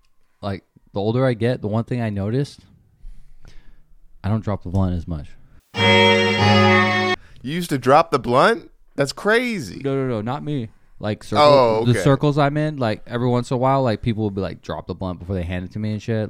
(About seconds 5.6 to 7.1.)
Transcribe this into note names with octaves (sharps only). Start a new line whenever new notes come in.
G#2 F#3 A#4
G#2 F#3 G#4
F#4